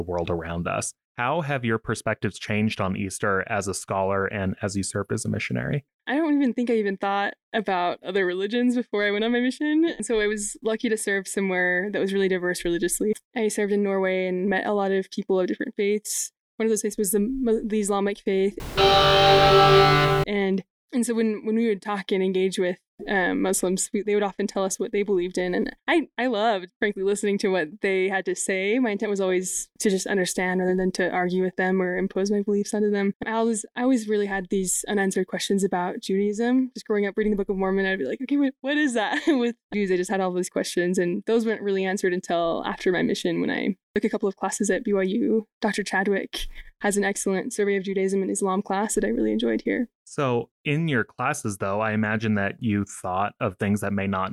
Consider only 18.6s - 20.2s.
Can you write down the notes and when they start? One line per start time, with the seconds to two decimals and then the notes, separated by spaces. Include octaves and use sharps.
18.78 D3 G4 G5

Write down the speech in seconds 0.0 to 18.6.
world around us. How have your perspectives changed on Easter as a scholar and as you served as a missionary? I don't even think I even thought about other religions before I went on my mission. So I was lucky to serve somewhere that was really diverse religiously. I served in Norway and met a lot of people of different faiths. One of those faiths was the, the Islamic faith.